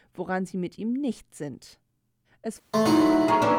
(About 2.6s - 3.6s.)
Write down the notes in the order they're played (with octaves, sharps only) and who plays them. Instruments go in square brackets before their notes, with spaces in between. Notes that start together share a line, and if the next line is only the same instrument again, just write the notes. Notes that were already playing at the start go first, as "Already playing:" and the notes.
[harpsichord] A3 [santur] C6
[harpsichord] F#3 E4 F#5 [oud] D#4
[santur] B5
[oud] G#4 [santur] A#4 C#5
[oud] E3 C#4 D4